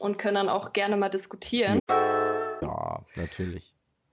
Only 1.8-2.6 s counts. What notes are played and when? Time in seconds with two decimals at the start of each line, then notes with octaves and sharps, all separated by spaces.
1.89 G#2 F#4 A4 E5 G5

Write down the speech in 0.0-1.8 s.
und können dann auch gerne mal diskutieren.